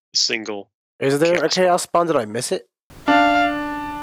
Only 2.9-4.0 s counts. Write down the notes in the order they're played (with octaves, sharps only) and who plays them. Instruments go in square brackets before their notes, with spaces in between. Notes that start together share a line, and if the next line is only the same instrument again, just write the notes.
[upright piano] D4 [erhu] F5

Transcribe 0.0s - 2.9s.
Single. Is there a Chaos. chaos spawn? Did I miss it?